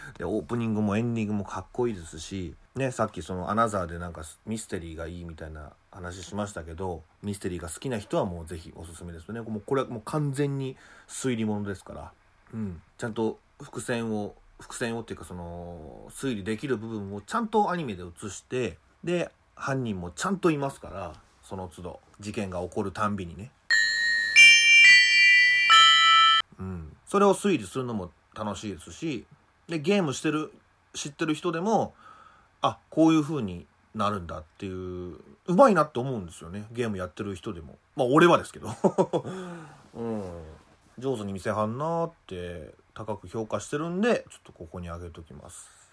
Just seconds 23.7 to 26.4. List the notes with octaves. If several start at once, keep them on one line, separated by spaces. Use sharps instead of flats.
A6 A#6
D7 F7 G7
B6
E6 A6 G7